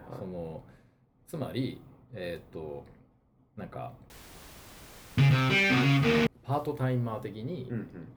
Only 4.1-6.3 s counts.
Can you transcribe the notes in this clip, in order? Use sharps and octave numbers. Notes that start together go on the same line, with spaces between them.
C#3 C#4
C3
G3
C3 F#4
C#3
D2 A#3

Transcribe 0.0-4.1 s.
そのつまりえっ、となんか